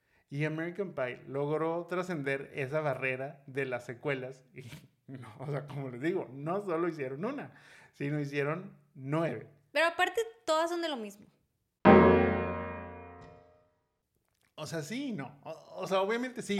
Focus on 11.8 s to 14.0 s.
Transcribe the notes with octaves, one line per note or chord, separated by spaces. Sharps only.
F2 D#3 F#3 A#3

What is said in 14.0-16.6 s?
O sea, sí no. O, sea, obviamente sí.